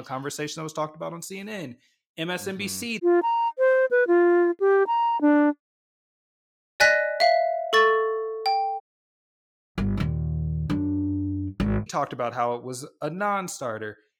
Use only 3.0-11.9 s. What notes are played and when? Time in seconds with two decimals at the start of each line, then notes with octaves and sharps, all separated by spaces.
3.03 F4
3.23 A#5
3.58 C5
3.91 B4
4.08 F4
4.60 G4
4.87 A#5
5.21 D4
6.80 D5 D#5 G#5 F#6 A#6 B6
7.20 E5 F5
7.73 A4 C#6 A6
8.46 G5
9.78 G1
9.97 D#2 A#2
10.70 F#2 D4
11.60 G#1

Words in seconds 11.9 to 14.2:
talked about how it was a non-starter,